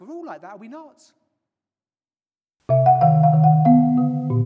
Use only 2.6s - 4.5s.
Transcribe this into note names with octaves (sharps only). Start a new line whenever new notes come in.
C3 E5
F#5
D#3 F5
F5
D#3
F#5
B3 F5
D3
A#2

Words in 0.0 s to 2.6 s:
We're all like that, are we not?